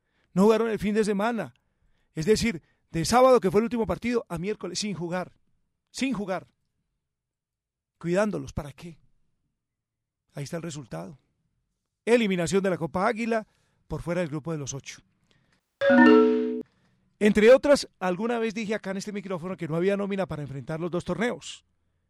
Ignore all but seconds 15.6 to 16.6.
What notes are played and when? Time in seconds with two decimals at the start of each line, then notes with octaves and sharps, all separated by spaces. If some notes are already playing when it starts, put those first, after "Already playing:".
15.81 C#5
15.90 B3
15.98 D#4
16.06 A4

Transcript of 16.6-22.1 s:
Entre otras, alguna vez dije acá en este micrófono que no había nómina para enfrentar los dos torneos